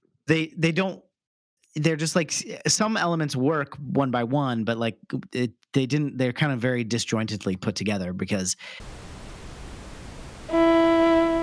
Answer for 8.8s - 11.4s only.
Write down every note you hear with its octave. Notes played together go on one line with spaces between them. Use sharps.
E4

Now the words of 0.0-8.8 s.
they they don't they're just like some elements work one by one but like it, they didn't they're kind of very disjointedly put together because